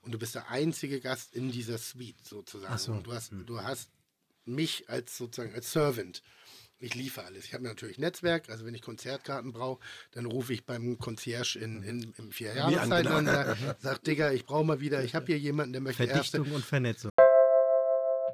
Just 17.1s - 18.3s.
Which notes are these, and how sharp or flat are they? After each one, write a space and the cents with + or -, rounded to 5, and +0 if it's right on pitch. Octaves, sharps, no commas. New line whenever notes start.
C5 +15 E5 +0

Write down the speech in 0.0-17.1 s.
Und du bist der einzige Gast in dieser Suite sozusagen. Ach so. Hm. Und du hast, du hast mich als sozusagen als Servant. Ich liefere alles. Ich habe natürlich Netzwerk, also wenn ich Konzertkarten brauche, dann rufe ich beim Concierge in, in, im vier Jahreszeit genau. an und sag, sag, Digga, ich brauche mal wieder, ich habe hier jemanden, der möchte Verdichtung erste, und Vernetzung.